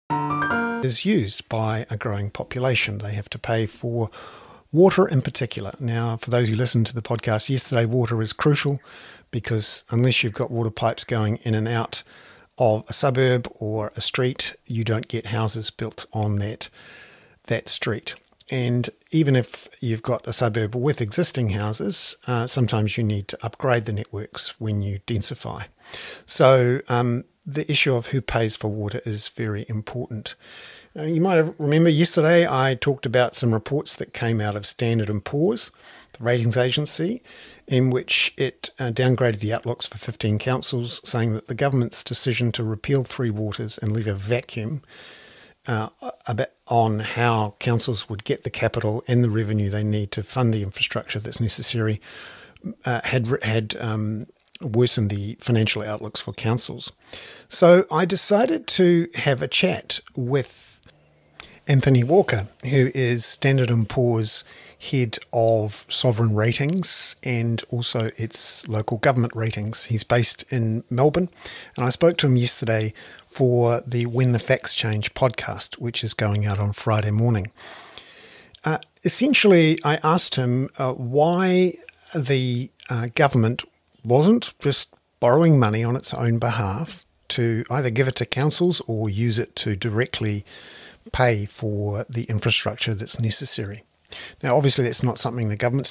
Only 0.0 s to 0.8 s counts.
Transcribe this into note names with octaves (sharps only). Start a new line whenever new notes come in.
D3 A#5
D6
G6
A#3 F6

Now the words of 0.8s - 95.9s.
is used by a growing population. They have to pay for Water in particular. Now, for those who listened to the podcast yesterday, water is crucial because unless you've got water pipes going in and out of a suburb or a street, you don't get houses built on that that street. And even if you've got a suburb with existing houses, uh, sometimes you need to upgrade the networks when you densify. So um, the issue of who pays for water is very important. Uh, you might remember yesterday I talked about some reports that came out of Standard & Poor's, the ratings agency, in which it uh, downgraded the outlooks for 15 councils, saying that the government's decision to repeal Three Waters and leave a vacuum uh, on how councils would get the capital and the revenue they need to fund the infrastructure that's necessary uh, had had um, worsened the financial outlooks for councils. So I decided to have a chat with Anthony Walker, who is Standard & Poor's head of sovereign ratings and also its local government ratings. He's based in Melbourne, and I spoke to him yesterday for the When the Facts Change podcast, which is going out on Friday morning. Uh, essentially, I asked him uh, why the uh, government wasn't just borrowing money on its own behalf to either give it to councils or use it to directly pay for the infrastructure that's necessary. Now, obviously, that's not something the government's